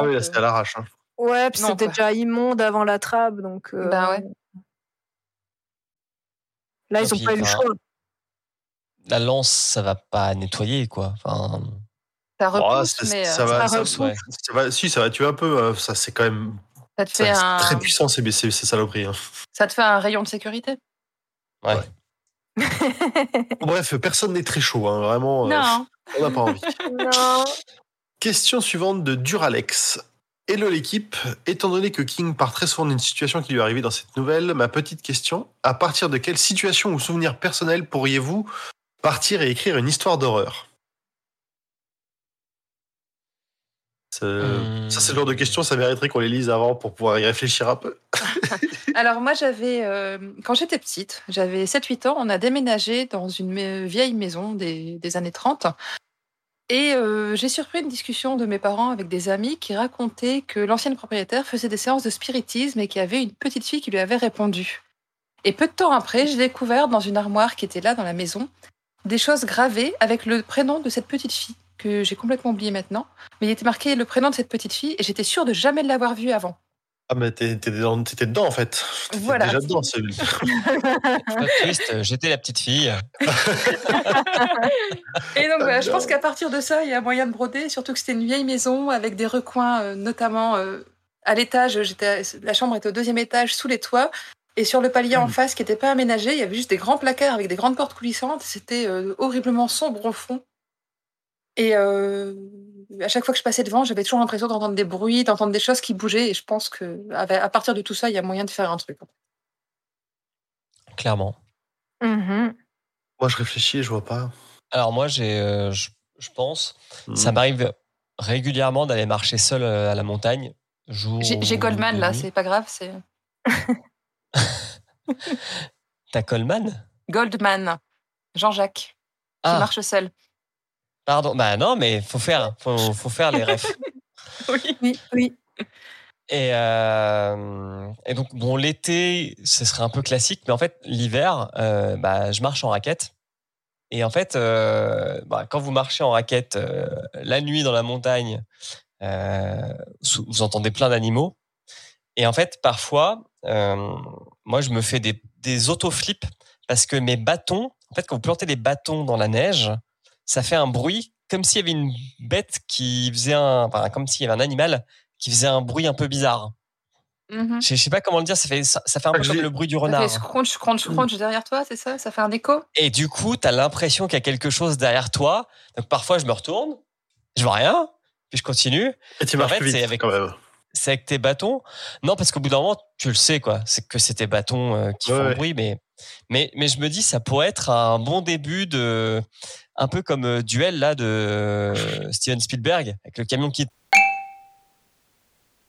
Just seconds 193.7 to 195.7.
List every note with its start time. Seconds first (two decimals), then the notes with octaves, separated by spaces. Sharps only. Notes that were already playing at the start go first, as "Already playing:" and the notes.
193.93 G5 D7 E7